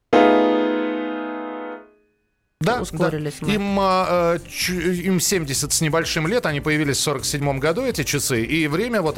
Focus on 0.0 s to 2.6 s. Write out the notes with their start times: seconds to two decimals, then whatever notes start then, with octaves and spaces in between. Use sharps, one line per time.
0.13 A3 B3 D#4 F4 G#4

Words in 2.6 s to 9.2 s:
да, ускорились. Да. Им, э, им 70 с небольшим лет, они появились в 47 году, эти часы, и время, вот